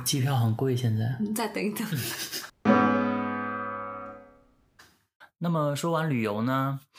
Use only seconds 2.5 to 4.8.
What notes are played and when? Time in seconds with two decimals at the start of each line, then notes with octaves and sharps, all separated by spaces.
2.65 G#2 B3 C#4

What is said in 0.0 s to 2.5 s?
机票很贵现在。你再等一等。